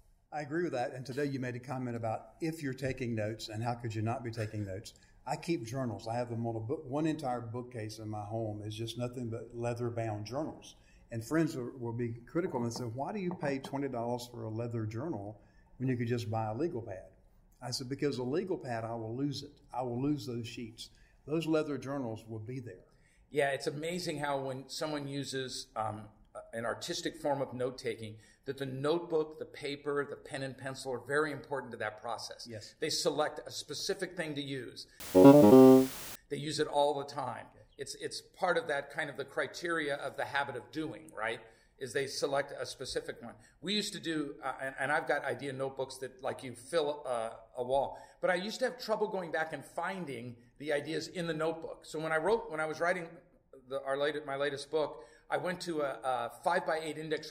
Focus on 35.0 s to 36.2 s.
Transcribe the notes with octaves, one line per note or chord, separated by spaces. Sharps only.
F#2
C#3
D3
G#2
C3